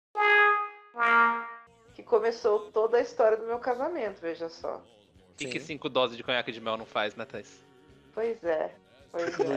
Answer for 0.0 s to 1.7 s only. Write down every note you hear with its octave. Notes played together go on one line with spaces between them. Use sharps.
G#4
A#3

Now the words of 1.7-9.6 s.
que começou toda a história do meu casamento, veja só. E que Sim. cinco doses de conhaque de mel não faz, né, Thais? Pois é, pois No é.